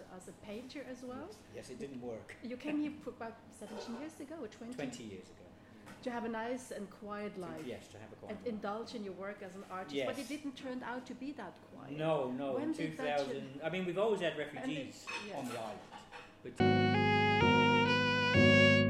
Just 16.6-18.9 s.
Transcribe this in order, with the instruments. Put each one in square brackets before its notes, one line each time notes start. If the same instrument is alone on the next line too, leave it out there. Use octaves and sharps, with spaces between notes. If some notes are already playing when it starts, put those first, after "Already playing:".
Already playing: [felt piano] G#1 G#2 F#3 B3 [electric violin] F#4
[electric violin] G#4
[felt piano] G#1 G#2 F#3 B3 [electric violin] A#4
[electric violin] B4
[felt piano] G#1 G#2 F#3 B3 [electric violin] C#5